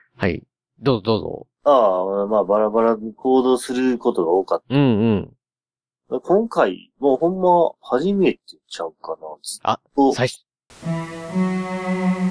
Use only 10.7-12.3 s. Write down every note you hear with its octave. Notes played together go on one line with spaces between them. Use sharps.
E3
F#3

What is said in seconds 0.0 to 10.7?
はい。どうぞどうぞ。ああ、まあ、バラバラに行動することが多かっうんうん。た。今回、もうほんま、初めてちゃうかな。あと。最初、